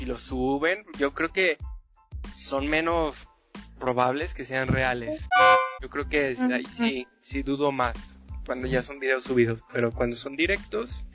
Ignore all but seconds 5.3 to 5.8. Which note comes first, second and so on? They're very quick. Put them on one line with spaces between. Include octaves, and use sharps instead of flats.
F#5 D6 C5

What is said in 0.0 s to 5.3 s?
y los suben, yo creo que son menos probables que sean reales.